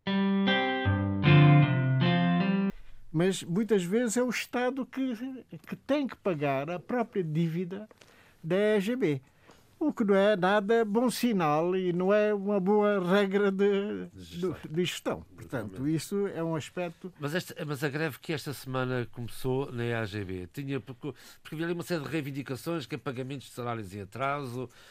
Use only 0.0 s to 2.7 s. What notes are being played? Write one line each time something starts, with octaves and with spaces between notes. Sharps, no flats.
G3
C4 G4
G2
D3 F3 C4 F4
C3
F3 C4 F4
G3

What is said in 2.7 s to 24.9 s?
Mas muitas vezes é o Estado que, que tem que pagar a própria dívida da EGB o que não é nada bom sinal e não é uma boa regra de, de gestão. De, de gestão. Portanto, isso é um aspecto. Mas, esta, mas a greve que esta semana começou na AGB tinha. Porque, porque havia ali uma série de reivindicações, que é pagamentos de salários em atraso,